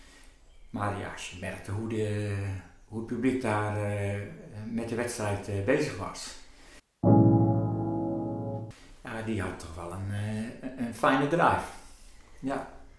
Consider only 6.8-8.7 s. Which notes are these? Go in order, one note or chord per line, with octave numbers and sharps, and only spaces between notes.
B1 A2 E3 G#3 C#4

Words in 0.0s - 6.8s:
Maar ja, als je merkte hoe, de, hoe het publiek daar met de wedstrijd bezig was.